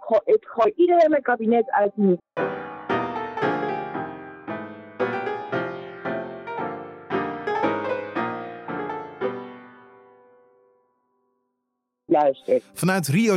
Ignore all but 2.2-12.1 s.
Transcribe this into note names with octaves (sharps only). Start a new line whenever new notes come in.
G#1 F#2 D#3 G3 B3 B4
E2 B2 G3 A#3 D#4 A#4
A4
A4
D2 D3 F3 A#3 G#4
G#4
G4
F2 C3 D#3
G#2 E3 A3
A#2 G3 B3 F#4
G4
G#4
C2 C3 F3
E2 C3 F3 A3 C#4
A#4
G2 D3 F3 A#3 A4
F2 D3 G3 A#3 D#4
G#4
A4
G#2 E3 G#3 C#4 A#4
C5
B4
A#1 A#2 F3 A#3 D#4
F#2 D3 F3 A#3 A4
G#4
A4
B2 G3 B3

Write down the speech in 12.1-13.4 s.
luistert. Vanuit Rio